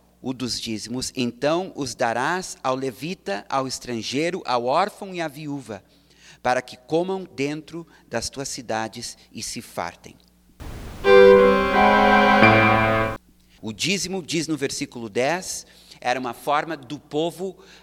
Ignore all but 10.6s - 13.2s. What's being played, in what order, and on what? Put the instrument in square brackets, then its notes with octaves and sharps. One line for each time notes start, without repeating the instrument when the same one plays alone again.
[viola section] G3 C6 [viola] G4 [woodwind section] B4
[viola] C4 C#4
[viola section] G#3 G5 B5 [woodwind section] F#5
[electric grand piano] A2 D7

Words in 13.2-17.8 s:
O dízimo, diz no versículo 10, era uma forma do povo